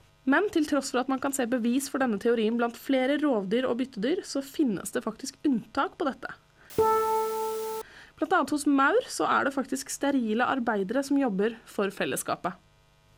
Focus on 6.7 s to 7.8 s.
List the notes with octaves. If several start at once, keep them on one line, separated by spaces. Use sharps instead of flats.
A4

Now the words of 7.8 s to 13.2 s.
Blant annet hos maur så er det faktisk sterile arbeidere som jobber for fellesskapet.